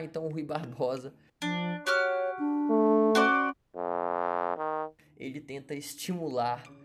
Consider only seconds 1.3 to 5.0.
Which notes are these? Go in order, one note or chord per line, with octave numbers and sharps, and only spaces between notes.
F3 D4
F#4 G4 C#5 F6
D4
A3
C#4 F#4 C5 D5
F2
D#3